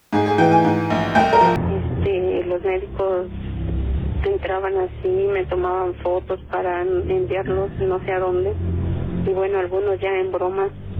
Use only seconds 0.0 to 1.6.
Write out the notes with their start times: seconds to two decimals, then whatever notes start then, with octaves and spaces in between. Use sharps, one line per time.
0.13 G#2 G#4
0.26 G#4
0.38 E3 G5
0.52 G#5
0.65 G#2
0.90 A#1
1.15 C2 G5
1.33 A#4
1.41 F3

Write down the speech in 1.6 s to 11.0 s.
Este, los médicos entraban así, me tomaban fotos para enviarlos no sé a dónde. Y bueno, algunos ya en broma,